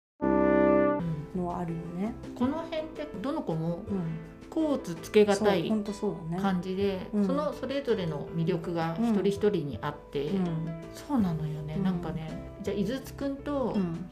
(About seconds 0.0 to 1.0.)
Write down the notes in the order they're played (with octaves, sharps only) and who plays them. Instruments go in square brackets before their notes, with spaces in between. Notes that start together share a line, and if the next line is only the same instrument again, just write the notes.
[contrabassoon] C2 [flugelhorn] D4